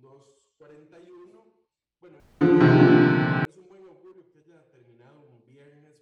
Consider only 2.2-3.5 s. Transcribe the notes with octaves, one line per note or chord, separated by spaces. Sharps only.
D3 F3
C3 D#3
A#2 D3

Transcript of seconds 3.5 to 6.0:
es un buen augurio que haya terminado un viernes